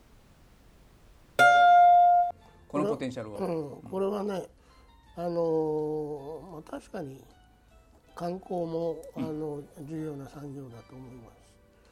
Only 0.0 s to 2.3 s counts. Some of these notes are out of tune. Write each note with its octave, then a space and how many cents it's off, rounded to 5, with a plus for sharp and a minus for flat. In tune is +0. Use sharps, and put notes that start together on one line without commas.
F5 +15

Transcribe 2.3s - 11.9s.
このポテンシャルは、うん、これはねあのー、まあ、確かに観光もあの重要な産業だと思いま